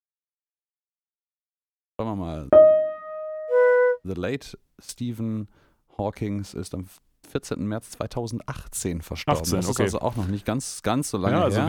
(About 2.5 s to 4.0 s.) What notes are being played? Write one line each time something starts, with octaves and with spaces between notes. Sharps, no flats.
D#5
B4